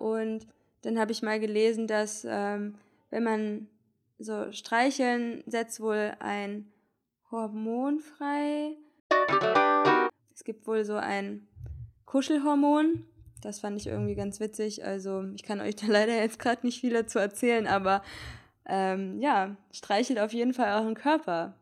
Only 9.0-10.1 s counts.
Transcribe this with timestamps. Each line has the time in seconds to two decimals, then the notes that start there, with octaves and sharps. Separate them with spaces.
9.11 F#4 D5 D#5
9.28 A2 C4 G4
9.41 F#3 A3
9.55 D4 G4 B4 G5
9.85 B3 D#4 F#4 G4 A#4